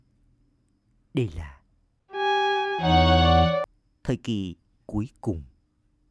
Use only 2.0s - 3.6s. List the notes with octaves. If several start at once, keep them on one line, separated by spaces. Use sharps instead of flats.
G4 G#5
E2 D#4 C#5 F#5
D5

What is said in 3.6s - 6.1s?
thời kỳ cuối cùng.